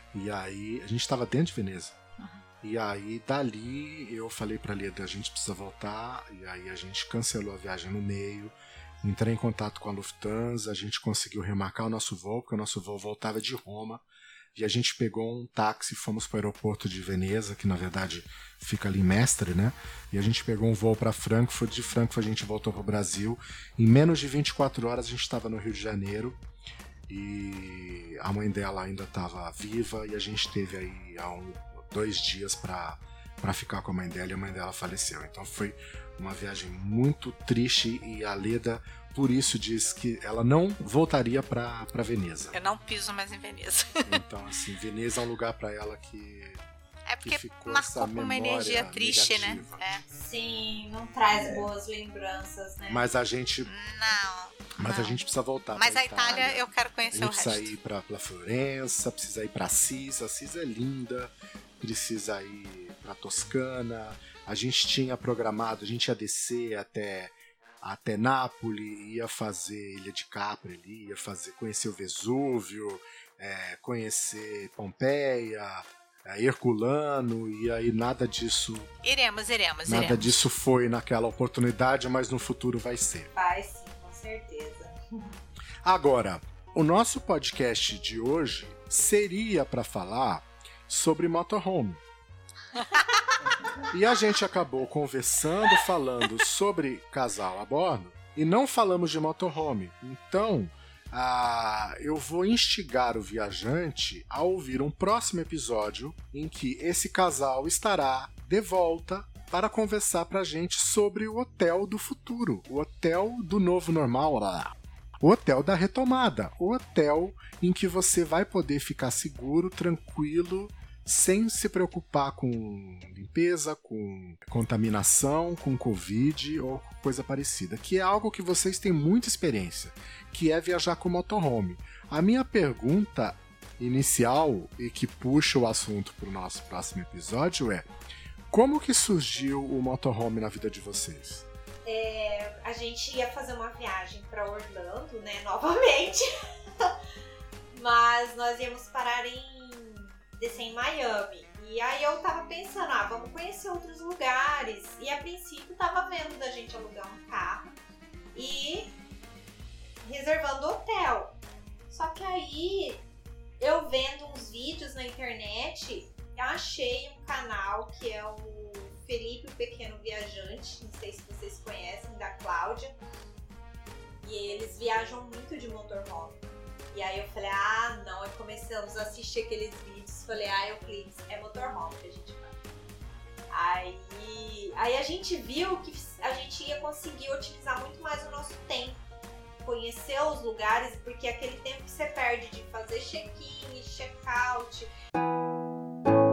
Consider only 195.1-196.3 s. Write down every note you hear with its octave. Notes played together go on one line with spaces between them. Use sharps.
E3 B3 E4
A2 E3 A3 C#4